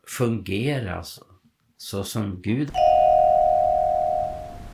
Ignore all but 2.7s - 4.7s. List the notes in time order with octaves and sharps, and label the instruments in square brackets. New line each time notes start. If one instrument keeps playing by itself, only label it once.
[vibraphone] D#5 F5 F#5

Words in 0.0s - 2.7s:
fungera så, så som Gud